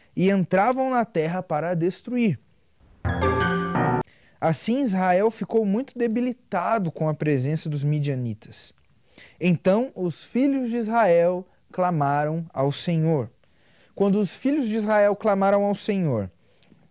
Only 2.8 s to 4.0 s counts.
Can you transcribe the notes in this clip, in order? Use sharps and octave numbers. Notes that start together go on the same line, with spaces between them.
F2 A#2 G#6
C#4 G4 C5 A5 D6
F3 F#5 G6
B1 D3 D#3
B2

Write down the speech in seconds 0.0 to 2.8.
e entravam na terra para a destruir.